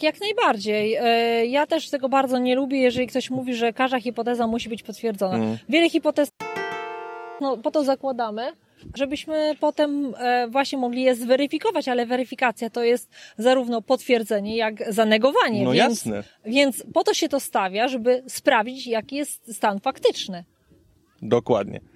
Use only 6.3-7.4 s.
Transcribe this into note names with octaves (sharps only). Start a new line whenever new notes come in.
F4 A4 A#4 F5
G4
A4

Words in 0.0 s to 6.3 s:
jak najbardziej. E, ja też tego bardzo nie lubię, jeżeli ktoś mówi, że każda hipoteza musi być potwierdzona. Mm. Wiele hipotez,